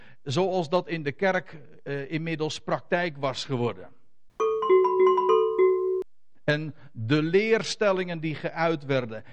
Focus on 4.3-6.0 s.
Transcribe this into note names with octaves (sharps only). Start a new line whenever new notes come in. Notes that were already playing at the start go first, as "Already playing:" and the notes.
A4 C#6
C6
F#4
B5
F#4
C6
B5
A4 C6
F#4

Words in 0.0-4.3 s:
zoals dat in de kerk uh, inmiddels praktijk was geworden.